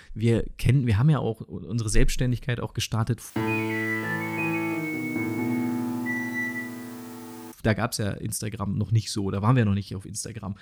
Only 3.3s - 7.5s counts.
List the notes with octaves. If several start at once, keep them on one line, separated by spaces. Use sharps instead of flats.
A2
D#7
C#7
B6
E3 A6
C#7
E3 D#7
C#7
D#3
B2
A2
B2
B6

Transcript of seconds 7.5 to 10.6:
Da gab es ja Instagram noch nicht so, da waren wir noch nicht auf Instagram.